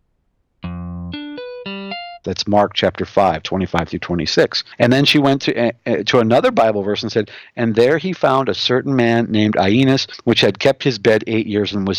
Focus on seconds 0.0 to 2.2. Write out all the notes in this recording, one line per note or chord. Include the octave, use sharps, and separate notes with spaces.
F2
D4
B4
G3
F5